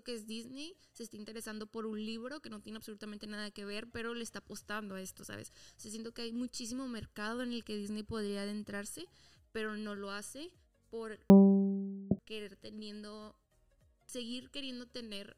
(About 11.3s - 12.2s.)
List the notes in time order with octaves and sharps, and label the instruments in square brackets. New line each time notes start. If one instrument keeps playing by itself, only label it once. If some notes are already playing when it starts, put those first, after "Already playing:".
Already playing: [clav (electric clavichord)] G3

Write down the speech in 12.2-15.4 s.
querer teniendo seguir queriendo tener